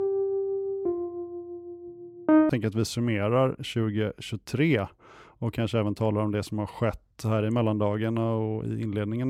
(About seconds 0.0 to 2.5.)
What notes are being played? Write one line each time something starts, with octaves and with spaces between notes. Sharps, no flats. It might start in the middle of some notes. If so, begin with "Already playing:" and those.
Already playing: G4
F4
D#4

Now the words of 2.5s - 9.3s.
tänker att vi summerar 2023 och kanske även talar om det som har skett här i mellandagarna och i inledningen